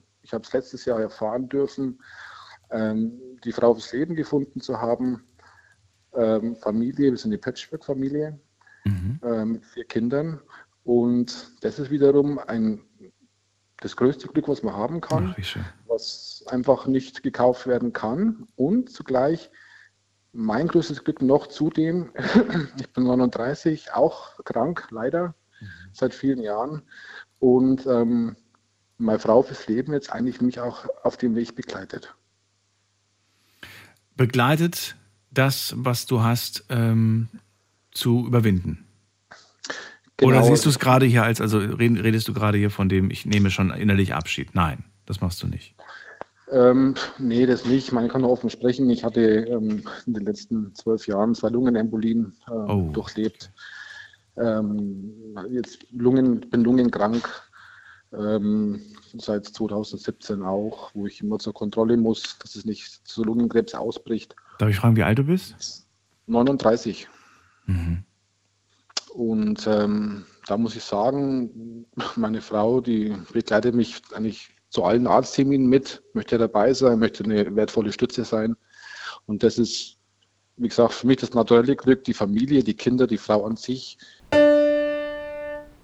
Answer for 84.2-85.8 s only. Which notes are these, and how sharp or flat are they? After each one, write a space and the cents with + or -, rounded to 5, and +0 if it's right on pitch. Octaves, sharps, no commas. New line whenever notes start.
D4 +5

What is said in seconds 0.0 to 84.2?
ich habe es letztes Jahr erfahren dürfen, ähm, die Frau fürs Leben gefunden zu haben, ähm, Familie, wir sind eine Patchwork-Familie äh, mit vier Kindern. Und das ist wiederum ein, das größte Glück, was man haben kann, Ach, was einfach nicht gekauft werden kann. Und zugleich mein größtes Glück noch zudem, ich bin 39, auch krank, leider, seit vielen Jahren. Und ähm, meine Frau fürs Leben jetzt eigentlich mich auch auf dem Weg begleitet. Begleitet das, was du hast, ähm, zu überwinden? Oder Genau. siehst du es gerade hier als, also red- redest du gerade hier von dem, ich nehme schon innerlich Abschied? Nein, das machst du nicht. Ähm, nee, das nicht. Man kann offen sprechen. Ich hatte ähm, in den letzten zwölf Jahren zwei Lungenembolien äh, Oh. durchlebt. Ähm, jetzt Lungen, bin lungenkrank. Ähm, seit 2017 auch, wo ich immer zur Kontrolle muss, dass es nicht zu Lungenkrebs ausbricht. Darf ich fragen, wie alt du bist? 39. Mhm. Und ähm, da muss ich sagen, meine Frau, die begleitet mich eigentlich zu allen Arztterminen mit, möchte dabei sein, möchte eine wertvolle Stütze sein. Und das ist, wie gesagt, für mich das naturelle Glück, die Familie, die Kinder, die Frau an sich,